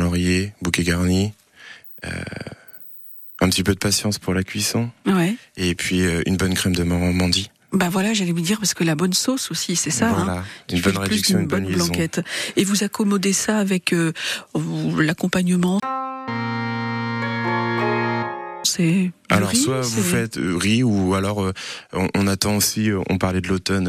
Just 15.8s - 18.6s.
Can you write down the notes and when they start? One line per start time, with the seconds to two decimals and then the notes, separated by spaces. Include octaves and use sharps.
15.82 C4
16.28 A#2 A#3 C6
17.22 C#5
17.44 F3 C#5
17.78 G#4 D#5 C#6